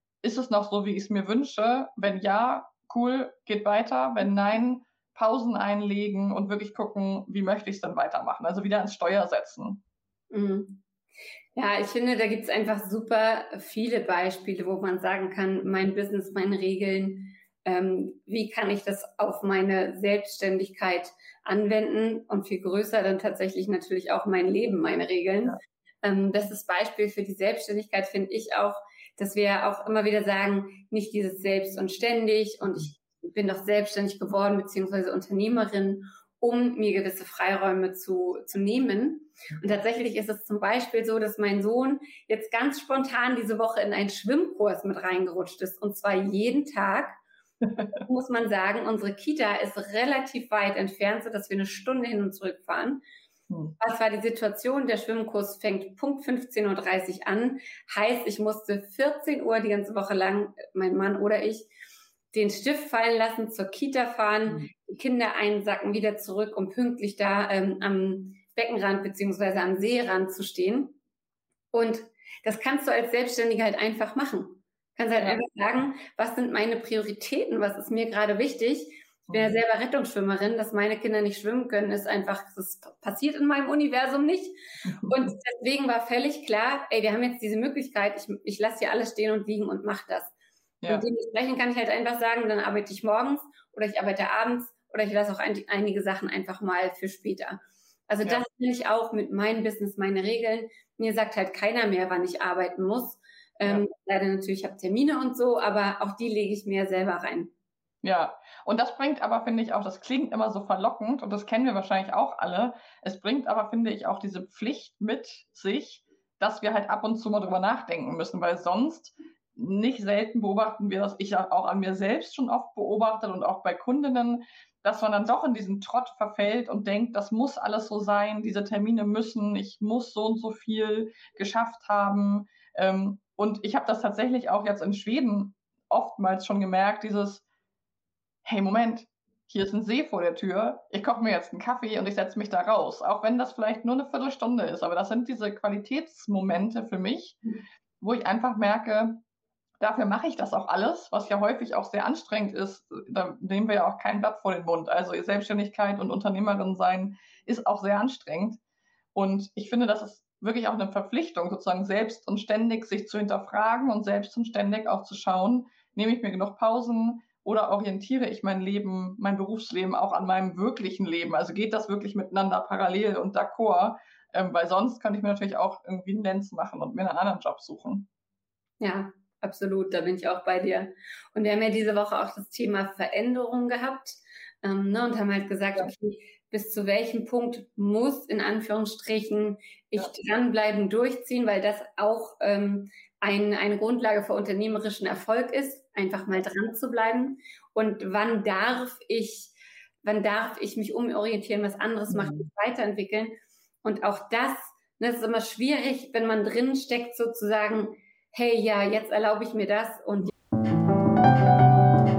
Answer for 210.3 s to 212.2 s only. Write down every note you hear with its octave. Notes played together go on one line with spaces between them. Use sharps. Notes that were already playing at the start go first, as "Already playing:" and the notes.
A2
E3
G3
A2
F#5
C3 G5
G3
F#5
C3 F#5
G3
A2